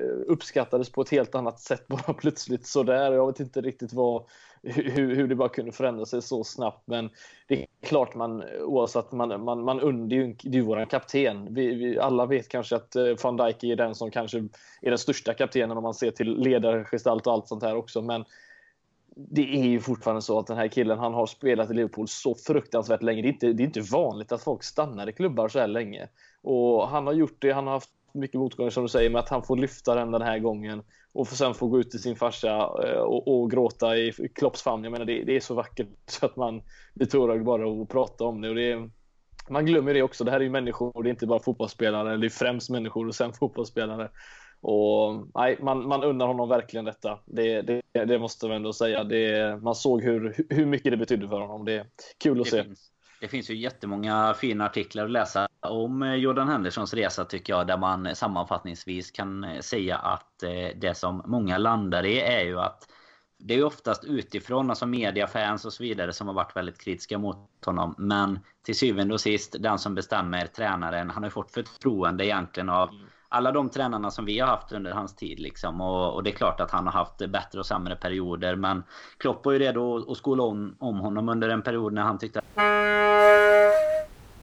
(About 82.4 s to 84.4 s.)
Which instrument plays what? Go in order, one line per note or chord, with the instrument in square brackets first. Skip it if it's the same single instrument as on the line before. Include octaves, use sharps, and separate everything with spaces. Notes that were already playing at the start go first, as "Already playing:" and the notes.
[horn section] G#3
[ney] D#5